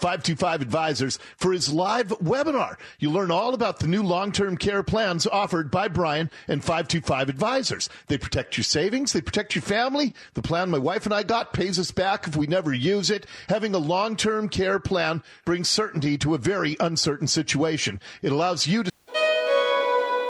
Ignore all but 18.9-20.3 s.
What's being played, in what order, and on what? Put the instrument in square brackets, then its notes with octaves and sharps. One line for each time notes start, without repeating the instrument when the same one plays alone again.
[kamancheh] B4 [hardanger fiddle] D#5
[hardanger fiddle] C#5